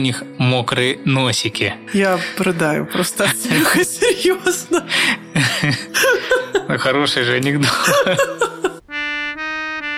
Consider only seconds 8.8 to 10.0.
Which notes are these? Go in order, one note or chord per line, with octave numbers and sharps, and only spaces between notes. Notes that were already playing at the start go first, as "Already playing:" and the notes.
D4
D#4
D4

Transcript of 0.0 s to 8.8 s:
у них мокрые носики. Я продаю просто от смеха, серьезно. Хороший же анекдот.